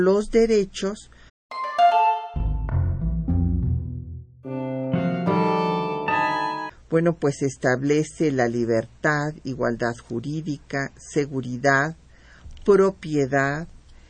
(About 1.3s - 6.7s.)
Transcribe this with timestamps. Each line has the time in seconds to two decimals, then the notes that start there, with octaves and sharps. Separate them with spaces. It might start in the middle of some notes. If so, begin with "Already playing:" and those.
1.51 C6
1.64 D5
1.79 F5
1.92 A4
2.36 G#1 D2
2.72 D1 F2 C3
3.01 A#1 E3
3.28 B1 F2 F3 C4
3.62 E2 B2
4.45 C3 D4
4.93 F3 A#3 F#4 F5
5.26 D#3 G3 A4 D6
5.61 D2
6.08 D#4 G#5 A5 B5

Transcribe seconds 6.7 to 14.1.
bueno, pues establece la libertad, igualdad jurídica, seguridad, propiedad,